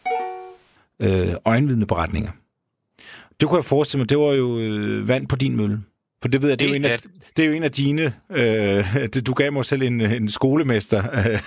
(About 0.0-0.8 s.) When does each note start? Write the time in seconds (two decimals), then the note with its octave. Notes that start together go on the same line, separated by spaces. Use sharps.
0.05 F#5
0.10 A#4
0.15 A5
0.19 F#4